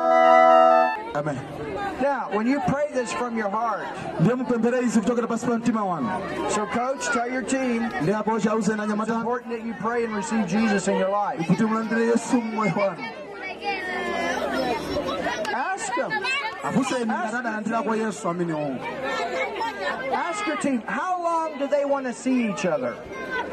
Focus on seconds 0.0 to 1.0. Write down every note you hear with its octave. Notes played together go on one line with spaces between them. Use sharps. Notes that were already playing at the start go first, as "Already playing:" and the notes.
Already playing: B3 E4
B5
A#5
B5
A#5
A5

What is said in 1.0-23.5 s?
amen Now, when you pray this from your heart, ndiye mupemphere izi kuchokera pansi pa mtima wanu so coach, tell your team it's ndi apo important that you pray and receive Jesus in your life. kuti mulandire yesu mmoyo wanu Ask them. afuseni ngati adalandirako yesu amenewo Ask your team, how long do they want to see each other?